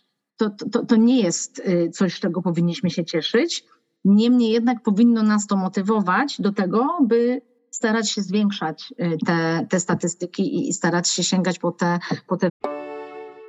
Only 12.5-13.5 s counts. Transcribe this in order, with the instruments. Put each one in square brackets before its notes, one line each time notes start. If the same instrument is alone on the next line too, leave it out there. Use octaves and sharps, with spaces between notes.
[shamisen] D3 [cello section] F#4 A4